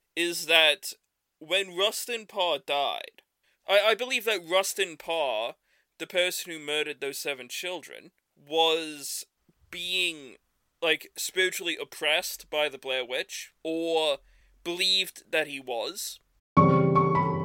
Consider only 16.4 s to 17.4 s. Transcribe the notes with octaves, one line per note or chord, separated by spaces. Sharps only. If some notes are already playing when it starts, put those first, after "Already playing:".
C#3 E3 G3 C4 C#6
C#6
B5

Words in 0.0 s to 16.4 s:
is that when Rustin Parr died, I, I believe that Rustin Parr, the person who murdered those seven children, was being, like, spiritually oppressed by the Blair Witch, or believed that he was,